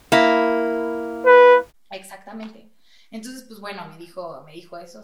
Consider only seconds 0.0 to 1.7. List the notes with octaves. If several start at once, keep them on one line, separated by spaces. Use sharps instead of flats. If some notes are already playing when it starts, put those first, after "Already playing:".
A#3 E4
B4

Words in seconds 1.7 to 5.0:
Exactamente. Entonces, pues bueno, me dijo, me dijo eso.